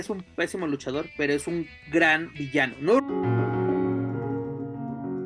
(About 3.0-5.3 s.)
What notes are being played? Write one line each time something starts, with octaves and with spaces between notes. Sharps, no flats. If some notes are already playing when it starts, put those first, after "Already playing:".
Already playing: C#4
F#3 G#4
A#2
C#4 G#4
F#3
C#4
A#2
A#2
C#3 A#4
G#4
C#3 A#4
C#3
C#3
A#3
C#3
F#3